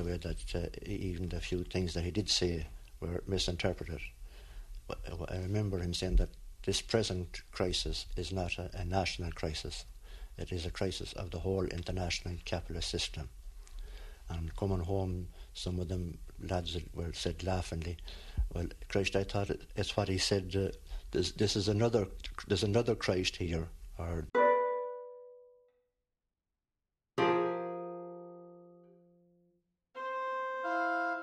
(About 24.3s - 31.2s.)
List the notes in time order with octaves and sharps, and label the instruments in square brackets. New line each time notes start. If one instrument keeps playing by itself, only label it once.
[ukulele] B4 D5
[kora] F3 A#4 [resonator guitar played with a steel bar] G4 G#4
[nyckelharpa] C5
[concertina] E4 F5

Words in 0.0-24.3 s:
way that uh, even the few things that he did say were misinterpreted. I remember him saying that this present crisis is not a, a national crisis, it is a crisis of the whole international capitalist system. And coming home, some of them lads were said laughingly, "Well, Christ, I thought it, it's what he said. Uh, this, this is another. There's another Christ here, or